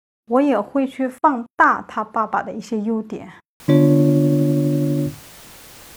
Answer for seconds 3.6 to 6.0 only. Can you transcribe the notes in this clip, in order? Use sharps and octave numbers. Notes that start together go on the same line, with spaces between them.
D3 B3 D4 F4 C#5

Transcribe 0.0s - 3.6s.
我也会去放大他爸爸的一些优点，